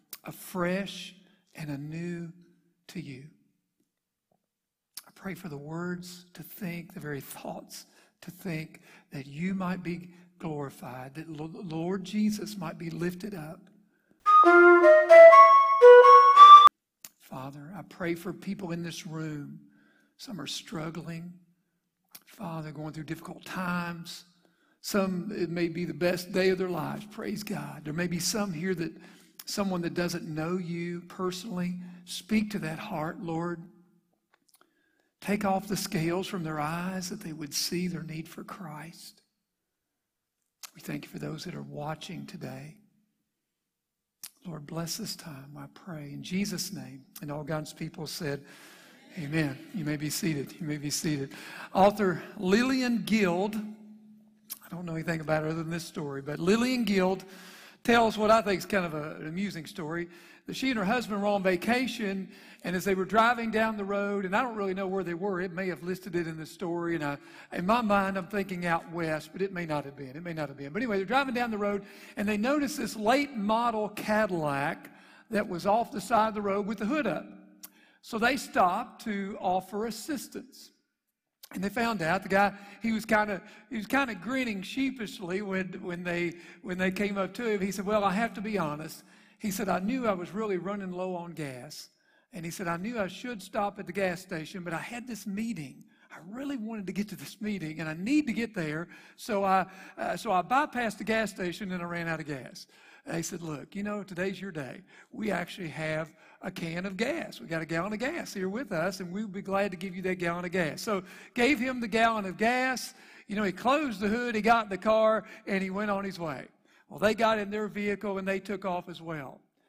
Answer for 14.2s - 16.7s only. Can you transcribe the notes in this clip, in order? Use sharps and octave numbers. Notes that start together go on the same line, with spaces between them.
D#6
F4
D#5
E5
C#6
B4
C#6
D6